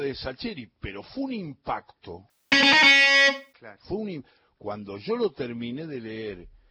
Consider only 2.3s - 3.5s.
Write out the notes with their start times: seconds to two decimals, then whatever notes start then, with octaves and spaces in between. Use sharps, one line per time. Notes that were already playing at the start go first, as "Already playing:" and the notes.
2.53 C#4
2.63 C#4
2.73 D#4
2.83 C#4